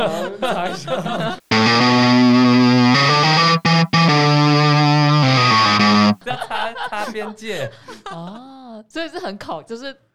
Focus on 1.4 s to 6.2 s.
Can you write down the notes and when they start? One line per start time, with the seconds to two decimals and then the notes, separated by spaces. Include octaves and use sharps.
1.52 A2
1.66 A#2
1.80 B2
2.94 C#3
3.09 D3
3.23 D#3
3.37 E3
3.65 E3
3.94 E3
4.09 D3
5.23 C3
5.37 B2
5.51 A2
5.65 G#2
5.80 G#2